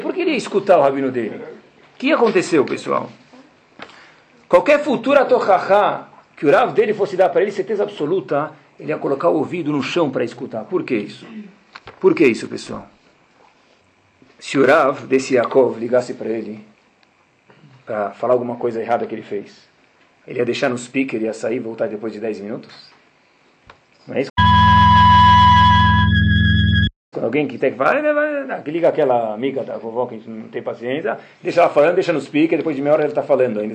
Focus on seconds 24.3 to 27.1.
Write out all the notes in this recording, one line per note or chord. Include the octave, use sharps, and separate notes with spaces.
E2 G#2 B5 G#6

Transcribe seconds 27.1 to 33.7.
Quando alguém que tem que falar, que liga aquela amiga da vovó que não tem paciência, deixa ela falando, deixa no speaker, depois de meia hora ele está falando ainda.